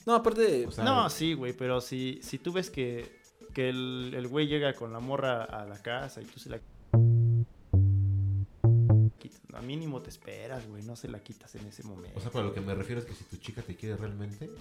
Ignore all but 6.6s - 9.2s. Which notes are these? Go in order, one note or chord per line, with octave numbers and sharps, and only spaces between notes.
A#2
G2
A#2
A2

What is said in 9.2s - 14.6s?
quitas, a mínimo te esperas, güey, no se la quitas en ese momento. O sea, para lo que me refiero es que si tu chica te quiere realmente,